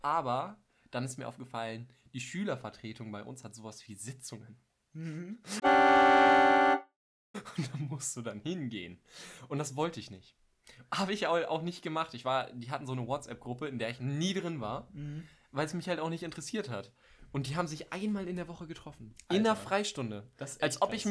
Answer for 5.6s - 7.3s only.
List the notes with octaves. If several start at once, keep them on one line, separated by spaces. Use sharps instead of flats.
C#4 D4 G4 F#5